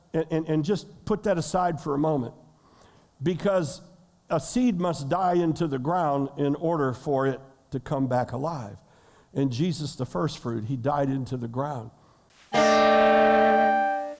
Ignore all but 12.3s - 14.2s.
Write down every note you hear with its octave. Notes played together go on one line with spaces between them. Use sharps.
A3 A#3 D4 D#5 G5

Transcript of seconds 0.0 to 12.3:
and, and just put that aside for a moment, because a seed must die into the ground in order for it to come back alive. And Jesus, the first fruit, he died into the ground.